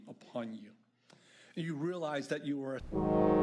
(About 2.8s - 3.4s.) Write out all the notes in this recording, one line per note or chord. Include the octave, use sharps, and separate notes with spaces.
G#2 D#3 F#3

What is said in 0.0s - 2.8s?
upon you. You realize that you were a